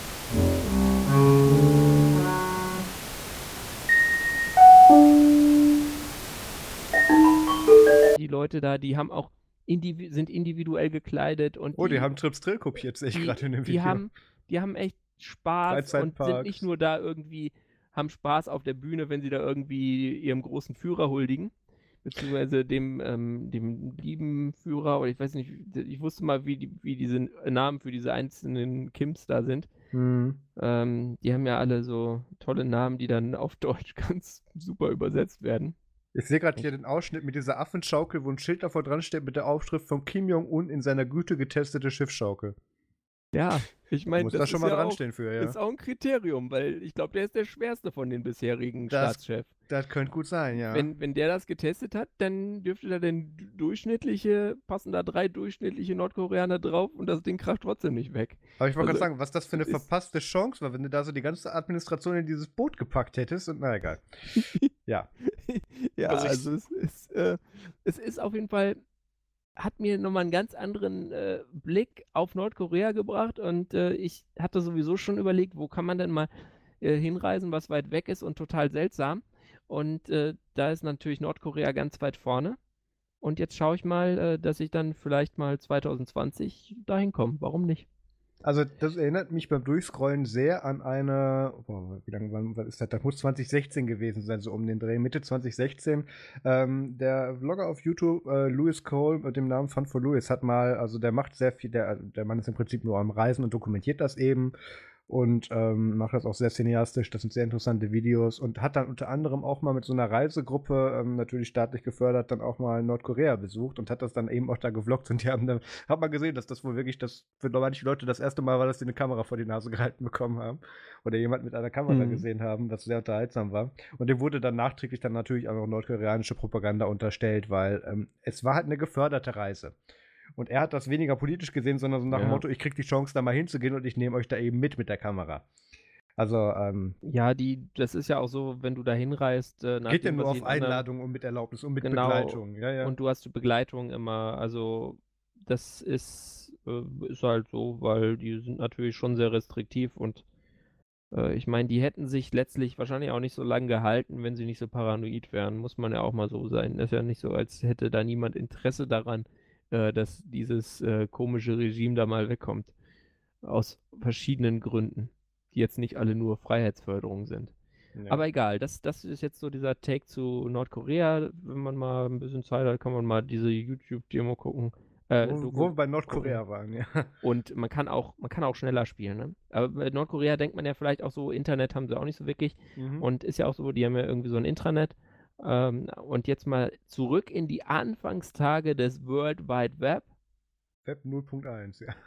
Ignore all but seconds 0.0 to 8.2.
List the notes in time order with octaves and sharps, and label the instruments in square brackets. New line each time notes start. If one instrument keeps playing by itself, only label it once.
[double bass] F1
C2
C#3
D2
F#3
[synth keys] A#6
F#5
D4
[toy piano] E5
D#4
B5
C#6
A4
D5
D#5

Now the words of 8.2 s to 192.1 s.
Die Leute da, die haben auch indiv sind individuell gekleidet und Oh, die, die haben Trips Drill kopiert, sehe ich gerade in dem Video. Die haben, die haben echt Spaß und sind nicht nur da irgendwie, haben Spaß auf der Bühne, wenn sie da irgendwie ihrem großen Führer huldigen, beziehungsweise dem, ähm, dem lieben Führer, oder ich weiß nicht, ich wusste mal, wie, die, wie diese Namen für diese einzelnen Kims da sind. Mhm. Ähm, die haben ja alle so tolle Namen, die dann auf Deutsch ganz super übersetzt werden. Ich sehe gerade hier den Ausschnitt mit dieser Affenschaukel, wo ein Schild davor dran steht mit der Aufschrift von Kim Jong-un in seiner Güte getestete Schiffsschaukel. Ja, ich meine, das da schon mal ja dran stehen für, ja. ist auch ein Kriterium, weil ich glaube, der ist der schwerste von den bisherigen das, Staatschefs. Das könnte gut sein, ja. Wenn, wenn der das getestet hat, dann dürfte da denn durchschnittliche, passen da drei durchschnittliche Nordkoreaner drauf und das Ding kracht trotzdem nicht weg. Aber ich wollte also, gerade sagen, was das für eine verpasste Chance war, wenn du da so die ganze Administration in dieses Boot gepackt hättest und na egal. ja. ja, also, also es, ist, äh, es ist auf jeden Fall hat mir nochmal einen ganz anderen äh, Blick auf Nordkorea gebracht und äh, ich hatte sowieso schon überlegt, wo kann man denn mal äh, hinreisen, was weit weg ist und total seltsam. Und äh, da ist natürlich Nordkorea ganz weit vorne. Und jetzt schaue ich mal, äh, dass ich dann vielleicht mal 2020 dahin komme. Warum nicht? Also das erinnert mich beim Durchscrollen sehr an eine, oh, wie lange wann, ist das? Das muss 2016 gewesen sein, so um den Dreh, Mitte 2016. Ähm, der Vlogger auf YouTube, äh, Louis Cole mit dem Namen Fun for Louis, hat mal, also der macht sehr viel, der, der Mann ist im Prinzip nur am Reisen und dokumentiert das eben und ähm, macht das auch sehr cineastisch. Das sind sehr interessante Videos und hat dann unter anderem auch mal mit so einer Reisegruppe, ähm, natürlich staatlich gefördert, dann auch mal Nordkorea besucht und hat das dann eben auch da gevloggt und die haben dann, hat man gesehen, dass das wohl wirklich das für manche Leute das erste Mal war, dass sie eine Kamera vor die Nase gehalten bekommen haben oder jemand mit einer Kamera mhm. gesehen haben, was sehr unterhaltsam war. Und dem wurde dann nachträglich dann natürlich auch noch nordkoreanische Propaganda unterstellt, weil ähm, es war halt eine geförderte Reise. Und er hat das weniger politisch gesehen, sondern so nach ja. dem Motto, ich krieg die Chance, da mal hinzugehen und ich nehme euch da eben mit mit der Kamera. Also, ähm, Ja, die, das ist ja auch so, wenn du da hinreist. Äh, geht ja nur auf Einladung und mit Erlaubnis und mit genau, Begleitung. Ja, ja. Und du hast die Begleitung immer, also das ist, äh, ist halt so, weil die sind natürlich schon sehr restriktiv und äh, ich meine, die hätten sich letztlich wahrscheinlich auch nicht so lange gehalten, wenn sie nicht so paranoid wären. Muss man ja auch mal so sein. Das ist ja nicht so, als hätte da niemand Interesse daran, äh, dass dieses äh, komische Regime da mal wegkommt. Aus verschiedenen Gründen, die jetzt nicht alle nur Freiheitsförderung sind. Ja. Aber egal, das, das ist jetzt so dieser Take zu Nordkorea. Wenn man mal ein bisschen Zeit hat, kann man mal diese YouTube-Demo gucken. Äh, wo, wo wir bei Nordkorea waren, ja. Und man kann auch, man kann auch schneller spielen, ne? Aber bei Nordkorea denkt man ja vielleicht auch so, Internet haben sie auch nicht so wirklich. Mhm. Und ist ja auch so, die haben ja irgendwie so ein Intranet. Ähm, und jetzt mal zurück in die Anfangstage des World Wide Web. Web 0.1, ja.